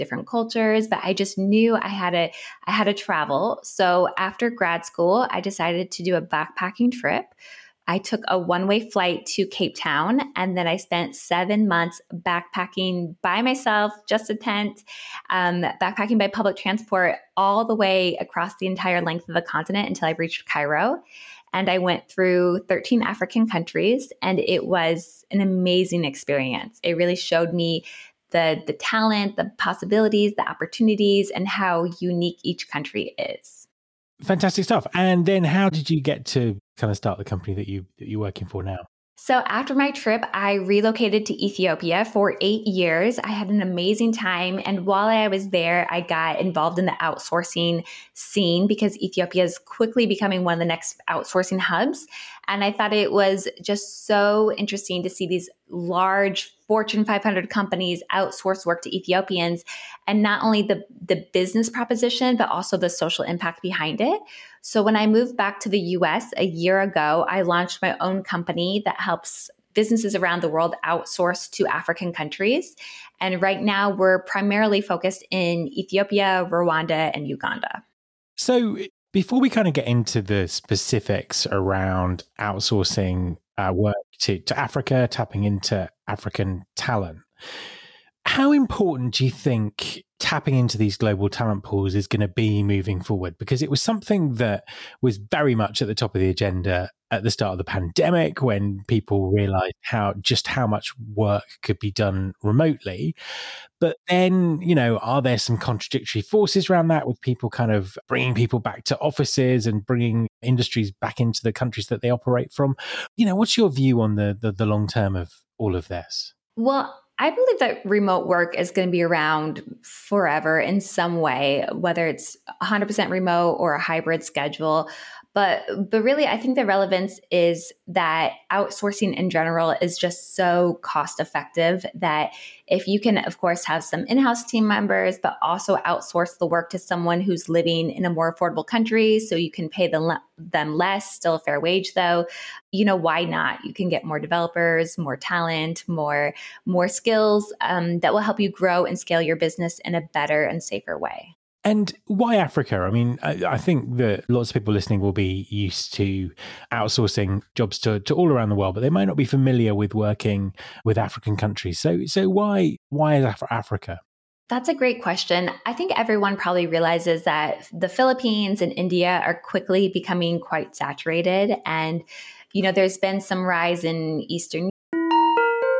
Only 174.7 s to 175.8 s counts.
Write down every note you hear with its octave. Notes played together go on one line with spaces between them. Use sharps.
E4
A#5
A#4
C5